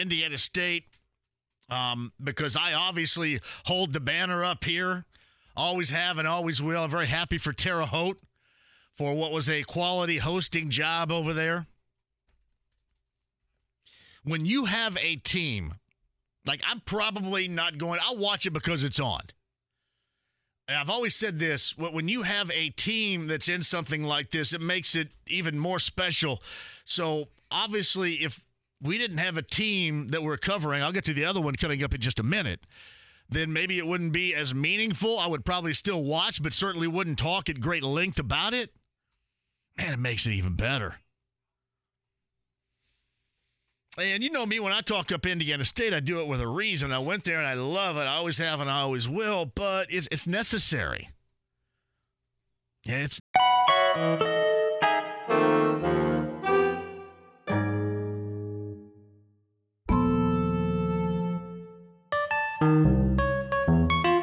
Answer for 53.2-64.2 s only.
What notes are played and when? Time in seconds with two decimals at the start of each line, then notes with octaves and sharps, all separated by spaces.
53.36 F#5 B5
53.68 F#4 C#5 E5 C#6
53.94 E3 D#5
54.21 A4 D#5
54.82 D#4 G#4 E5 G#5
55.29 D#3 F3 A3 A#3 C4
55.81 D#2 F3
56.44 F2 B3 G4
57.47 G#2 G#3 D5
59.89 D#2 A#2 F3 B3 A4 C6
62.12 D5
62.31 A5
62.61 D#3
62.85 C2
63.19 C#5
63.52 C#5
63.68 E2
63.90 C#6
64.04 F4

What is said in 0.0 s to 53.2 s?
Indiana State um, because I obviously hold the banner up here, always have and always will. I'm very happy for Terre Haute for what was a quality hosting job over there. When you have a team, like I'm probably not going, I'll watch it because it's on. I've always said this when you have a team that's in something like this, it makes it even more special. So, obviously, if we didn't have a team that we're covering, I'll get to the other one coming up in just a minute, then maybe it wouldn't be as meaningful. I would probably still watch, but certainly wouldn't talk at great length about it. Man, it makes it even better. And you know me, when I talk up Indiana State, I do it with a reason. I went there and I love it. I always have and I always will, but it's, it's necessary. It's